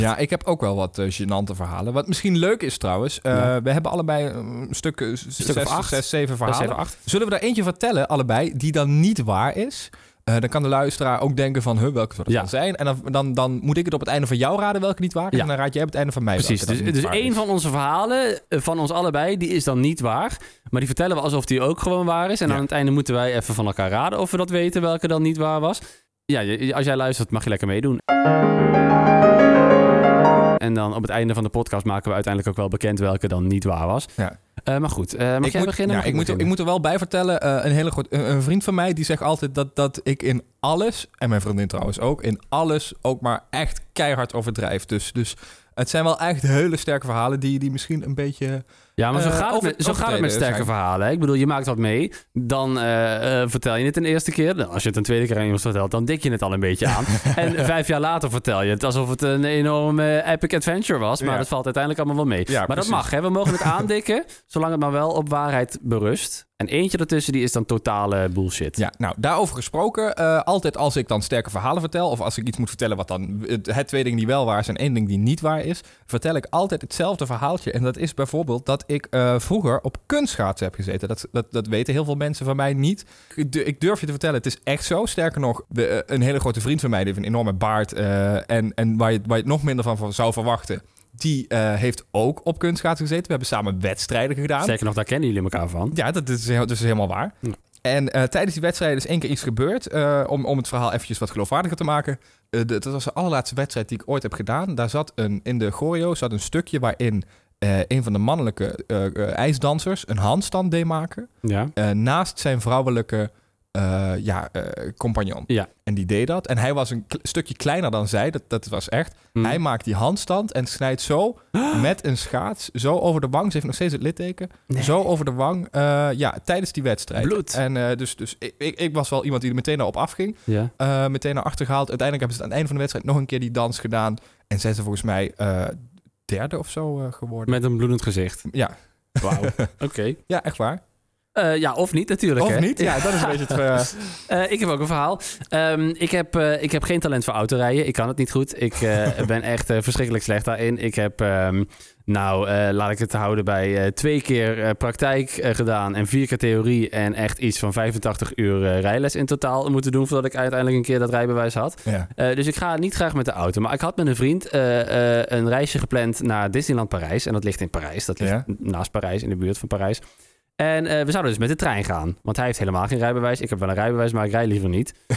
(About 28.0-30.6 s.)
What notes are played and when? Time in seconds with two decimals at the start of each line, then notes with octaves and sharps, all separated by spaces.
28.09 C#4 F5
28.25 D#3
28.42 G#3
28.58 D#2
28.74 C#4 G5
28.90 D#3 G#5
29.06 G#3 G5
29.22 D#2 D#5
29.39 C#4 C#5
29.55 D#3 C5
29.70 G#3 C#5
29.87 D#2
30.02 C#4 F5
30.19 D#3
30.25 A#5
30.36 G#3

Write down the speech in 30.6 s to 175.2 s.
En dan op het einde van de podcast maken we uiteindelijk ook wel bekend welke dan niet waar was. Ja. Eh, maar goed, eh, mag ik jij moet, beginnen? Ja, Mag ik, moet, er- ik moet er wel bij vertellen, eh, een, hele goed, een, een vriend van mij die zegt altijd dat, dat ik in alles, en mijn vriendin trouwens ook, in alles ook maar echt keihard overdrijf. Dus, dus het zijn wel echt hele sterke verhalen die, die misschien een beetje... Ja, maar zo eh, gaat, het met, zo gaat het met sterke verhalen. hè. Ik bedoel, je maakt wat mee. Dan eh, eh, vertel je het een eerste keer. Dan Als je het een tweede keer aan iemand vertelt, dan dik je het al een beetje aan. en vijf jaar later vertel je het alsof het een enorme epic adventure was. Maar Ja. dat valt uiteindelijk allemaal wel mee. Ja, maar precies. dat mag, hè. We mogen het aandikken, zolang het maar wel op waarheid berust. En eentje ertussen, die is dan totale bullshit. Ja, nou, daarover gesproken. eh, altijd als ik dan sterke verhalen vertel... of als ik iets moet vertellen wat dan... Het, twee dingen die wel waar zijn en één ding die niet waar is... vertel ik altijd hetzelfde verhaaltje. En dat is bijvoorbeeld dat ik eh, vroeger op kunstschaatsen heb gezeten. Dat, dat, dat weten heel veel mensen van mij niet. Ik du- ik durf je te vertellen, het is echt zo. Sterker nog, eh, een hele grote vriend van mij... die heeft een enorme baard... en, en waar, je, waar je het nog minder van zou verwachten... die eh, heeft ook op kunstschaatsen gezeten. We hebben samen wedstrijden gedaan. Zeker nog, daar kennen jullie elkaar van. Ja, dat is, heel- dat is helemaal waar. En eh, tijdens die wedstrijd is één keer iets gebeurd. eh, om, om het verhaal eventjes wat geloofwaardiger te maken. De- dat was de allerlaatste wedstrijd die ik ooit heb gedaan. Daar zat een, in de choreo zat een stukje waarin een van de mannelijke ijsdansers een handstand deed maken. Ja. naast zijn vrouwelijke eh, ja, eh, compagnon. Ja. En die deed dat. En hij was een stukje kleiner dan zij. Dat, dat was echt. Hm. Hij maakt die handstand en snijdt zo met een schaats zo over de wang. Ze heeft nog steeds het litteken. Nee. Zo over de wang. eh, ja, tijdens die wedstrijd. Bloed. En dus, dus ik, ik, ik was wel iemand die er meteen naar op afging. Ja. meteen naar achter gehaald. Uiteindelijk hebben ze aan het einde van de wedstrijd nog een keer die dans gedaan. En zijn ze volgens mij derde of zo geworden. Met een bloedend gezicht. Ja. Wauw. Oké. ja, echt waar. Eh, ja, of niet natuurlijk. Of hè? niet? Ja, dat is een beetje het... Eh, ik heb ook een verhaal. Ehm, ik, heb, ik heb geen talent voor autorijden. Ik kan het niet goed. Ik ben echt verschrikkelijk slecht daarin. Ik heb, ehm, nou, laat ik het houden bij twee keer praktijk gedaan en vier keer theorie. En echt iets van 85 uur rijles in totaal moeten doen voordat ik uiteindelijk een keer dat rijbewijs had. ja. Dus ik ga niet graag met de auto. Maar ik had met een vriend een reisje gepland naar Disneyland Parijs. En dat ligt in Parijs. Dat ligt Ja. naast Parijs, in de buurt van Parijs. En eh, we zouden dus met de trein gaan. Want hij heeft helemaal geen rijbewijs. Ik heb wel een rijbewijs, maar ik rij liever niet.